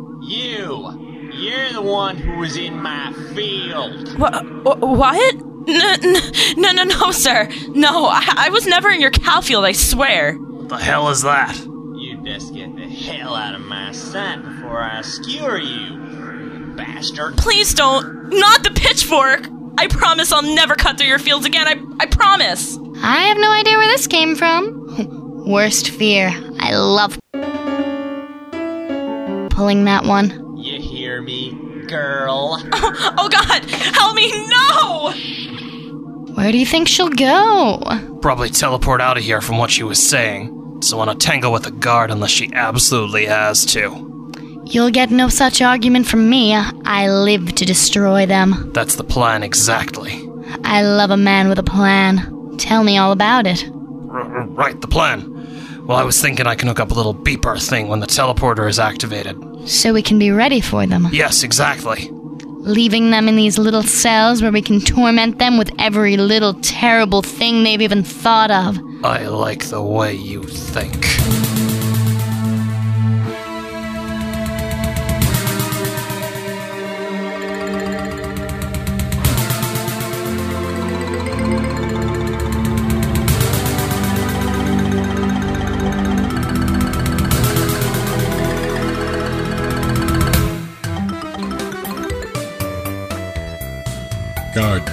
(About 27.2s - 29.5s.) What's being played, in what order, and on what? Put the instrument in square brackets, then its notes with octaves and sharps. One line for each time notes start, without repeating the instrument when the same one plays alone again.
[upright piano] C#4
D4
D4
C#4
D4
E4
C#4
A3
G3